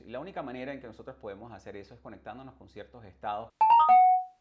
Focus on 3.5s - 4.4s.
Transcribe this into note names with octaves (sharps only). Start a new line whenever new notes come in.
A5
A#5
D#6
F#5